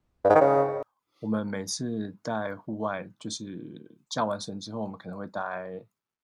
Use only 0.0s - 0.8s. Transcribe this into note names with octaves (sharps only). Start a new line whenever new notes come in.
G2
G#2
D#3
C#3